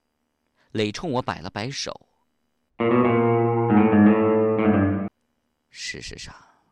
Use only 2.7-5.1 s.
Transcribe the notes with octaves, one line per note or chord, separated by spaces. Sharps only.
A#2
B2
A#2
G#2
A2
G#2
A2
A2
G#2
G2